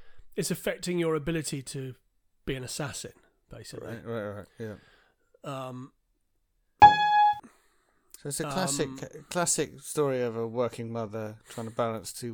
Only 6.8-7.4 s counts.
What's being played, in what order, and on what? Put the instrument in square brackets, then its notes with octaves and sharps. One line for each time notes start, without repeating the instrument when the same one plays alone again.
[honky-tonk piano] G#5